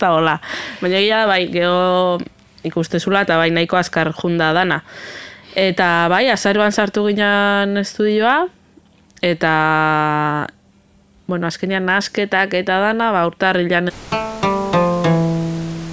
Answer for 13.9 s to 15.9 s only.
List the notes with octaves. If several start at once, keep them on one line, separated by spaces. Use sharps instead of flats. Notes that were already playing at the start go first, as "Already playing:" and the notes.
A3
G3
F3
E3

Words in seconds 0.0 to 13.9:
da hola. Baina egia da, bai, geho ikustezula, eta bai, nahiko azkar junda dana. Eta bai, azaruan sartu ginen estudioa, eta bueno, azkenean nasketak eta dana, ba, urtarrilan